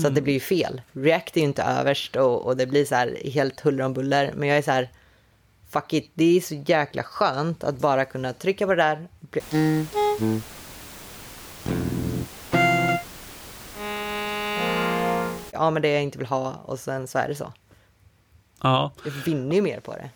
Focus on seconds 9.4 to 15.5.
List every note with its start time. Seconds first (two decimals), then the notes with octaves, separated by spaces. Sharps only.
9.53 D#3
9.95 G#4
10.20 A2
11.66 E1 B1 F2
12.53 C3 E3 F3 F5
13.77 G#3
14.56 F3 A#3 F4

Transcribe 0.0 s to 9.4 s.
Så att det blir ju fel. React är ju inte överst och, och det blir så här helt huller om buller. Men jag är så här, fuck it, det är så jäkla skönt att bara kunna trycka på det där, bli